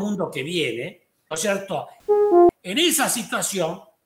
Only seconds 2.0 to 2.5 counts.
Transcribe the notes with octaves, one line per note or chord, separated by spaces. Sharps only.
G#4
F4